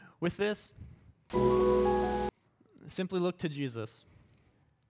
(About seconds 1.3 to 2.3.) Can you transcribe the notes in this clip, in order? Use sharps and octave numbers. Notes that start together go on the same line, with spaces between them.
B1 B2 G#3 B4 B5
C#6
B4 B5
G#4 G#5
F#4 F#5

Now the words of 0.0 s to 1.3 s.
with this,